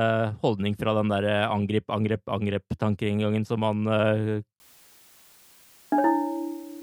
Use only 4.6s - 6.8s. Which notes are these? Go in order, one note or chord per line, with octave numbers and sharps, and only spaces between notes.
D4
C#5
E4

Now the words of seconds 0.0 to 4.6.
holdning fra den der angrip, angrep, angrep-tankeinngangen som man uh,